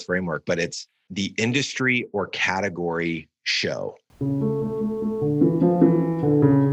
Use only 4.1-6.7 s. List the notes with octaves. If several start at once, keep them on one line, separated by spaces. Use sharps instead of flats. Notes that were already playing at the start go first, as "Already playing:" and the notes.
C#3
A3
A3
A3
A3
D3
E3
F3
E3
D3
C#3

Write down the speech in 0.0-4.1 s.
framework but it's the industry or category show.